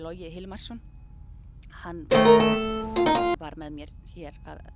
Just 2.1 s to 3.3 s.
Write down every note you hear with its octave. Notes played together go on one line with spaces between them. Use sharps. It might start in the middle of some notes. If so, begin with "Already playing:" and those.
F#2 D#3 A3 C5
A#4
A4
F4
D#4
F4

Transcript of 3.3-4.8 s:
var með mér hér að